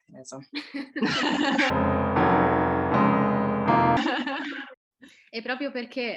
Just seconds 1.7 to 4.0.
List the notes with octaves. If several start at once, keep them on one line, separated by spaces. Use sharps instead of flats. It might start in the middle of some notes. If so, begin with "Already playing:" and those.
Already playing: F1 F2 C#3 G#3 C4
F1 F2 D#3 F#3 C#4
F1 F2 C#3 G#3
F2 C3 D#3 A#3 F4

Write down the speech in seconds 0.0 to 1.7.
Teresa.